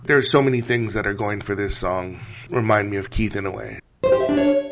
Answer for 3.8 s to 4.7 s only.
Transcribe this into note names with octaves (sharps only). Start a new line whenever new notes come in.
C5
G4
E5
D4
C#5